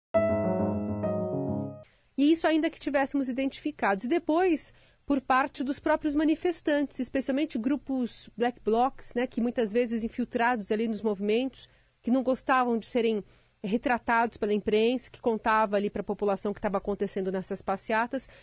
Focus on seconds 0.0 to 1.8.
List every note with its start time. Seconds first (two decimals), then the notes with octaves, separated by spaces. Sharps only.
0.14 G#2 E5
0.29 G#2
0.44 F#3
0.59 G#2
0.74 G#2
0.88 G#2
1.03 F#3 D#5
1.18 F#3
1.33 C#3
1.47 G#2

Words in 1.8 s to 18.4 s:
E isso ainda que tivéssemos identificados. E depois por parte dos próprios manifestantes, especialmente grupos black blocs, né, que muitas vezes infiltrados ali nos movimentos, que não gostavam de serem retratados pela imprensa, que contava ali para a população o que estava acontecendo nessas passeatas.